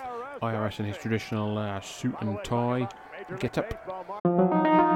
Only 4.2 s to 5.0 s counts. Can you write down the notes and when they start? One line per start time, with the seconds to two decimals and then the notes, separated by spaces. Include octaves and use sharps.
4.25 F3
4.39 F#3
4.52 D#4
4.65 D#4
4.79 F4